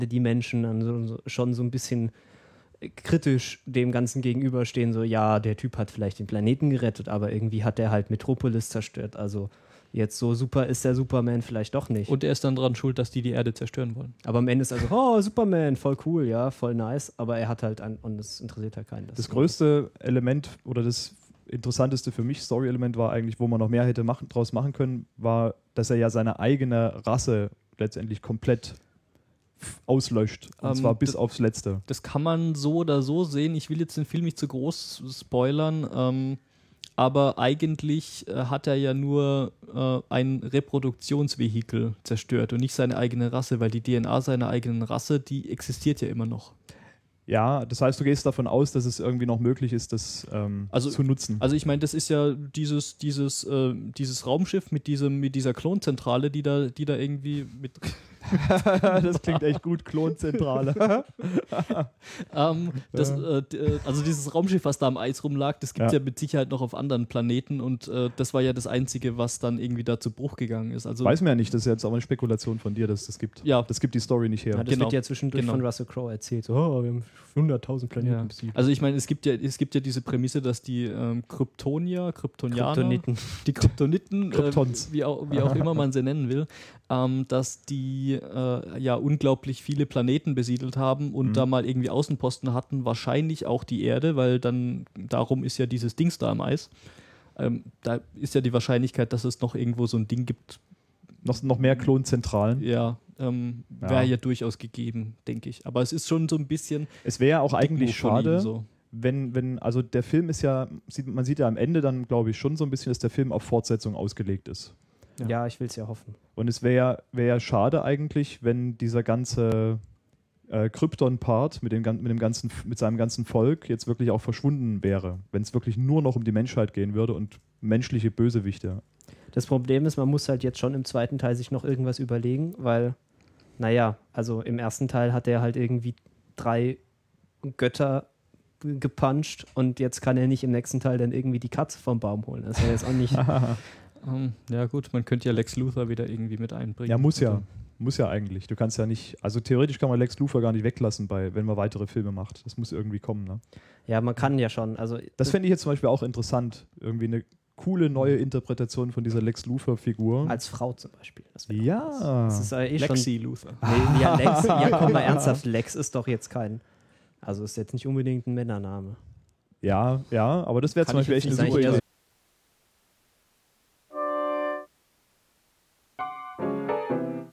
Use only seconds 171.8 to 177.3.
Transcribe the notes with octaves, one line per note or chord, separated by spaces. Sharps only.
D4 F#4 C5 D5
F#5 C6 D6
C#3 F3 F#3 G#3 C#4
G#4 A4 B4 D5 G#5 A#5
C3 E3 B3 C4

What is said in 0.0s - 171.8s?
die Menschen dann so, so, schon so ein bisschen kritisch dem Ganzen gegenüberstehen, so ja, der Typ hat vielleicht den Planeten gerettet, aber irgendwie hat er halt Metropolis zerstört. Also jetzt so super ist der Superman vielleicht doch nicht. Und er ist dann dran schuld, dass die die Erde zerstören wollen. aber am Ende ist also, oh, Superman, voll cool, ja, voll nice, aber er hat halt ein, und es interessiert halt keinen. Das größte Element oder das interessanteste für mich Story-Element war eigentlich, wo man noch mehr hätte machen, draus machen können, war, dass er ja seine eigene Rasse letztendlich komplett auslöscht. Und Ähm, zwar bis das- aufs Letzte. Das kann man so oder so sehen. Ich will jetzt den Film nicht zu groß spoilern, ähm, aber eigentlich äh, hat er ja nur äh, ein Reproduktionsvehikel zerstört und nicht seine eigene Rasse, weil die DNA seiner eigenen Rasse, die existiert ja immer noch. Ja, das heißt, du gehst davon aus, dass es irgendwie noch möglich ist, das ähm, Also- zu nutzen. Also ich meine, das ist ja dieses, dieses, äh, dieses Raumschiff mit diesem, mit dieser Klonzentrale, die da, die da irgendwie mit das klingt echt gut, Klonzentrale. Ähm, das, äh, äh, also dieses Raumschiff, was da am Eis rumlag, das gibt es Ja. ja. mit Sicherheit noch auf anderen Planeten und äh, das war ja das Einzige, was dann irgendwie da zu Bruch gegangen ist. Also Weiß man ja nicht, das ist jetzt auch eine Spekulation von dir, dass es das gibt. Ja. Das gibt die Story nicht her. Ja, das Genau. wird ja zwischendurch Genau. von Russell Crowe erzählt. So, oh, wir haben 100.000 Planeten ja. besiegt. also ich meine, es gibt ja, es gibt ja diese Prämisse, dass die ähm, Kryptonier, Kryptonianer, Kryptoniten. die Kryptoniten, äh, Kryptons. wie, auch, wie auch immer man sie nennen will, ähm, dass die äh, ja unglaublich viele Planeten besiedelt haben und Mhm. da mal irgendwie Außenposten hatten, wahrscheinlich auch die Erde, weil dann darum ist ja dieses Dings da am Eis. Ähm, da ist ja die Wahrscheinlichkeit, dass es noch irgendwo so ein Ding gibt, Noch, noch mehr Klonzentralen. ja, ähm, Ja. wäre ja durchaus gegeben, denke ich. Aber es ist schon so ein bisschen Es wäre ja auch eigentlich schade, So. wenn, wenn, also der Film ist ja, sieht, man sieht ja am Ende dann, glaube ich, schon so ein bisschen, dass der Film auf Fortsetzung ausgelegt ist. Ja, ich will es ja hoffen. Und es wäre ja, wär ja schade eigentlich, wenn dieser ganze äh, Krypton-Part mit, dem gan- mit, dem ganzen, mit seinem ganzen Volk jetzt wirklich auch verschwunden wäre. Wenn es wirklich nur noch um die Menschheit gehen würde und menschliche Bösewichte. Das Problem ist, man muss halt jetzt schon im zweiten Teil sich noch irgendwas überlegen, weil, naja, also im ersten Teil hat er halt irgendwie drei Götter gepuncht und jetzt kann er nicht im nächsten Teil dann irgendwie die Katze vom Baum holen. Das ist ja jetzt auch nicht. Ähm, ja, gut, man könnte ja Lex Luthor wieder irgendwie mit einbringen. Ja, muss ja. Also, Muss ja eigentlich. Du kannst ja nicht, also theoretisch kann man Lex Luthor gar nicht weglassen, bei, wenn man weitere Filme macht. Das muss irgendwie kommen. Ne? ja, man kann ja schon. Also Das fände ich jetzt zum Beispiel auch interessant. Irgendwie eine coole neue Interpretation von dieser Lex Luthor-Figur. als Frau zum Beispiel. Das Ja. Das ist ja eh Lexi Luthor. schon. Nee, ja, Lex, ja, komm mal ernsthaft. Lex ist doch jetzt kein. Also ist jetzt nicht unbedingt ein Männername. Ja, ja, aber das wäre zum Beispiel echt Das eine ist super eigentlich eher so